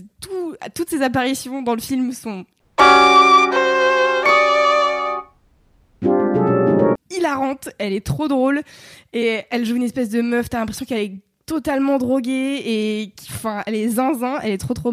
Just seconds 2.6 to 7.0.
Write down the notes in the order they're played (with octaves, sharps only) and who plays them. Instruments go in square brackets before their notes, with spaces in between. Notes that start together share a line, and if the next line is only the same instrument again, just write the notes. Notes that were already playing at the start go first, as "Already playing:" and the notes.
[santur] G3 C#4 F#4 [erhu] D6
[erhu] C5
[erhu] D5 [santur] C#6 D#6
[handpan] G3 C4 D4 F4 G4
G#3
C3 F#3 G#4 A4
B2 C#4 G#4
D3 F3 G#3 C4 D#4
A3 A#4 C#5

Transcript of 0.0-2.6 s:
tout, toutes ses apparitions dans le film sont